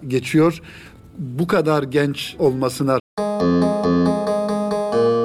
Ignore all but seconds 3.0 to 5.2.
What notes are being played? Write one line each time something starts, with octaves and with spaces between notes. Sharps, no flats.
G#3
F2
G#3
F2
G#3
G#3
G#3
G#3
A#2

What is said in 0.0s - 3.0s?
geçiyor bu kadar genç olmasına